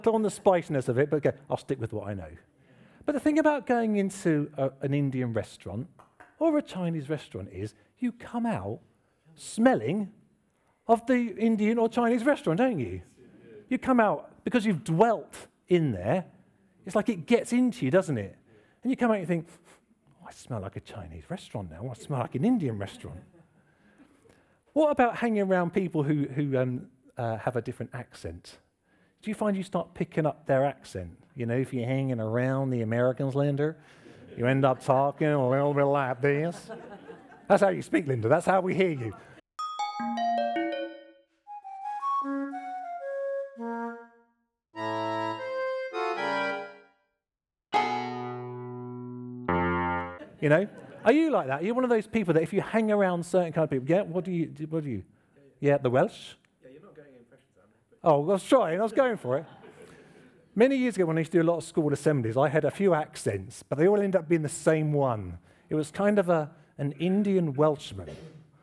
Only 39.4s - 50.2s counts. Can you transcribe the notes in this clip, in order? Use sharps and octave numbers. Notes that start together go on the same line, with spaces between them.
D#6
G#5
A#3
F5
D5
E4
C#5
G#5
G5
G#5
C#6
C#4
F#5
F5
C#5
A#3
A2 E4 A#5
C5
F4 F#4 A4 D#6
C#3 G3 A#4 G5 G#5 B5
B2 G#4 A4 F#5
F2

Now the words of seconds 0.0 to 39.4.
clue on the spiciness of it, but okay, I'll stick with what I know. But the thing about going into a, an Indian restaurant or a Chinese restaurant is you come out smelling of the Indian or Chinese restaurant, don't you? You come out because you've dwelt in there. It's like it gets into you, doesn't it? And you come out and you think, oh, I smell like a Chinese restaurant now. I smell like an Indian restaurant. What about hanging around people who, who um, uh, have a different accent? Do you find you start picking up their accent? You know, if you're hanging around the Americans, Linda, you end up talking a little bit like this. That's how you speak, Linda. That's how we hear you.